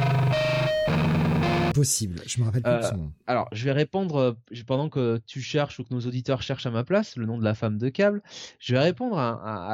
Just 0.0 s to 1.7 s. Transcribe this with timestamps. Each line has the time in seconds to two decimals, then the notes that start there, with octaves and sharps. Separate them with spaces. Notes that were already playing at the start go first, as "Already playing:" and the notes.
Already playing: C3 D#3 F5
0.32 D#5
0.87 F2 D#3 A#3
1.43 F4